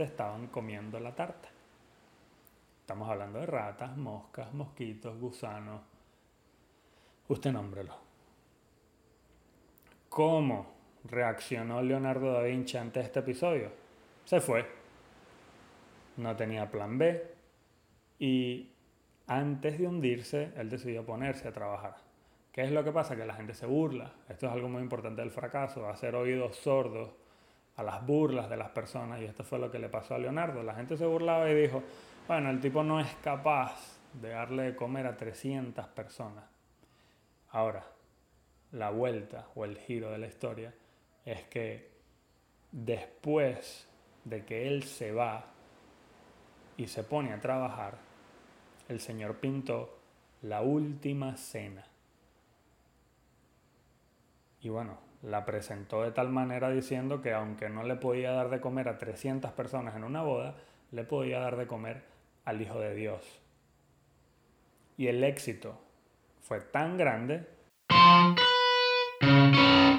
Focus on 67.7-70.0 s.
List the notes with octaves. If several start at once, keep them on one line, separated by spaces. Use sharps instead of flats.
F3 C6
B4
C#3
C#4 B4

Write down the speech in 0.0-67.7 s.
estaban comiendo la tarta. Estamos hablando de ratas, moscas, mosquitos, gusanos. Usted nómbrelo. ¿Cómo reaccionó Leonardo da Vinci ante este episodio? Se fue. No tenía plan B. Y antes de hundirse, él decidió ponerse a trabajar. ¿Qué es lo que pasa? Que la gente se burla. Esto es algo muy importante del fracaso, hacer oídos sordos a las burlas de las personas. Y esto fue lo que le pasó a Leonardo. La gente se burlaba y dijo, bueno, el tipo no es capaz de darle de comer a 300 personas. Ahora, la vuelta o el giro de la historia es que después de que él se va y se pone a trabajar, el Señor pintó la última cena. Y bueno, la presentó de tal manera diciendo que aunque no le podía dar de comer a 300 personas en una boda, le podía dar de comer al Hijo de Dios. Y el éxito fue tan grande